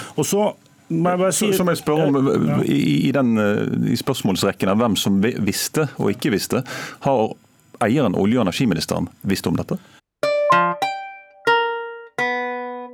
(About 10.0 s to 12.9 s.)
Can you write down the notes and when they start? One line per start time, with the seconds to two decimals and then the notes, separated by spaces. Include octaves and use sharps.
10.23 D5
10.52 F3
10.82 G5
11.47 A#4
12.18 B3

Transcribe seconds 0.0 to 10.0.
Og så Si, som jeg spør om i, i, den, eh, i spørsmålsrekken av hvem som visste og ikke visste, har eieren, olje- og energiministeren, visst om dette?